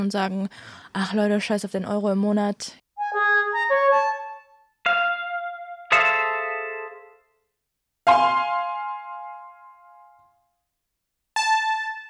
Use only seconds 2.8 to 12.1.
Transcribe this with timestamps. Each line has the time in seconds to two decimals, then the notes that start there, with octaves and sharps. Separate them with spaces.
2.97 G#5
3.13 G#4
3.52 A#5
3.69 C#5
3.90 A5
4.86 F5
5.92 G#4 A4 C5 E5 F5 A5
8.07 F5 G#5 C6
11.36 A5